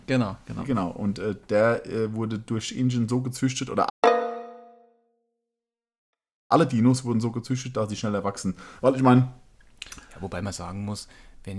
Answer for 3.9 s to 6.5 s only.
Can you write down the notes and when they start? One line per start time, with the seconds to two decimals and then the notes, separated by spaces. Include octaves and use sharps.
4.04 A#3 B4 D#5